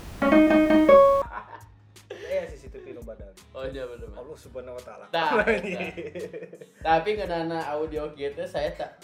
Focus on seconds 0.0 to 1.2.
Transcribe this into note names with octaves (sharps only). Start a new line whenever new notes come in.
C#4
D#4
D#4
D#4
C#5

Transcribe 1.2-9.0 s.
eh CCTV nu badan Oh iya benar. Allah subhanahu wa ta'ala Tah, tah. Tapi ngenana audio gitu saya tak